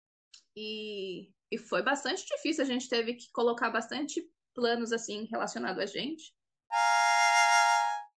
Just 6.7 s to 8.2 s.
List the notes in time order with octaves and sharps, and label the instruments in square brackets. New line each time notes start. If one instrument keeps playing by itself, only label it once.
[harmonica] F5 G#5 A#5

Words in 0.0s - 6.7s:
E, e foi bastante difícil, a gente teve que colocar bastante planos assim relacionados a gente